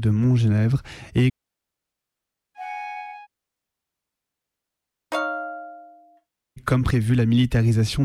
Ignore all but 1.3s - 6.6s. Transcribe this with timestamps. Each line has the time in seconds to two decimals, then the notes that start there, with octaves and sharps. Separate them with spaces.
2.58 F#5 G#5
5.12 D#4 C#5 F5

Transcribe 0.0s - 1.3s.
de Montgenèvre et